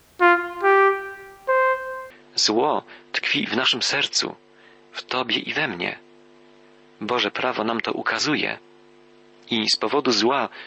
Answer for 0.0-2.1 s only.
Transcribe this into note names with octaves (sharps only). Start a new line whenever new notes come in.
F4
G4
C5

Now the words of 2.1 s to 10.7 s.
zło tkwi w naszym sercu, w Tobie i we mnie. Boże prawo nam to ukazuje. I z powodu zła,